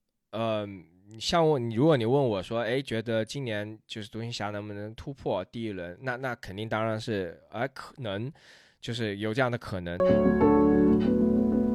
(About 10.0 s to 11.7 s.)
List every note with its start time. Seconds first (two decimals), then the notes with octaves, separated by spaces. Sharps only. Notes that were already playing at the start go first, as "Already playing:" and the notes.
Already playing: F#3 C#5
10.09 D2
10.25 D2
10.41 D3 A4
10.57 F#3
10.72 F#3
10.88 A2
11.05 B3
11.21 A2
11.36 B3
11.52 B3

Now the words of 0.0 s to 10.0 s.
嗯，像我，你如果你问我说，哎，觉得今年就是独行侠能不能突破第一轮？那那肯定当然是，哎，可能。就是有这样的可能。